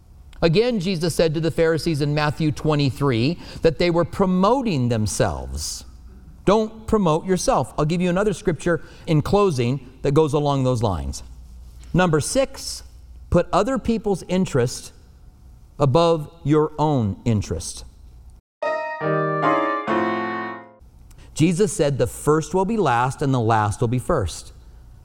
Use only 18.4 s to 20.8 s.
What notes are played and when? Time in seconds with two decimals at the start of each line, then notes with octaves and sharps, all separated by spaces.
18.62 D#5 E5 A#5
19.01 D#3 G3 D5
19.42 C#4 D#4 E4 G#4 F5 C6
19.87 F2 A2 A3 F#4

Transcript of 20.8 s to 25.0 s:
Jesus said the first will be last and the last will be first.